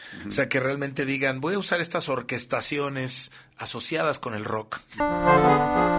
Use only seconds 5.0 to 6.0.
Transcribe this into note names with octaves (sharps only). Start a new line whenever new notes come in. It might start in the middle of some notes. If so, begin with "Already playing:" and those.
Already playing: D4
F3
D3 C5
A4
B3 G#4
D4
F3 G#4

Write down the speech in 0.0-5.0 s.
O sea, que realmente digan, voy a usar estas orquestaciones asociadas con el rock.